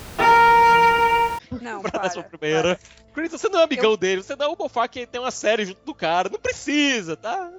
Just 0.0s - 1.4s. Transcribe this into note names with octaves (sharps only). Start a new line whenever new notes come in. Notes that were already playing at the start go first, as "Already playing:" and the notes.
A#4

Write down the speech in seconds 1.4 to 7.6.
Não, pra para, sua primeira. para. Chris, você não é amigão dele, você não é o Moffat que tem uma série junto do cara. Não precisa, tá?